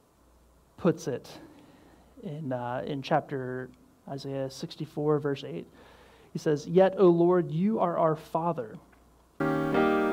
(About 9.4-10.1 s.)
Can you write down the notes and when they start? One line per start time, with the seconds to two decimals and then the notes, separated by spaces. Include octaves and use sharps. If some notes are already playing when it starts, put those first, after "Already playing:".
Already playing: D#3 A#3 C#4 G4
9.73 G3 A#3 D#4 G4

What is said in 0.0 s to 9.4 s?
puts it in, uh, in chapter Isaiah 64, verse 8. He says, Yet, O Lord, you are our Father.